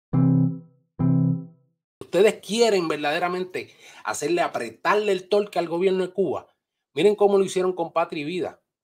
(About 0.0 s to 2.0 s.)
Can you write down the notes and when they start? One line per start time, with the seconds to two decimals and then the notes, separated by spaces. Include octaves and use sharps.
0.13 C3 E3 C4
0.99 C3 E3 C4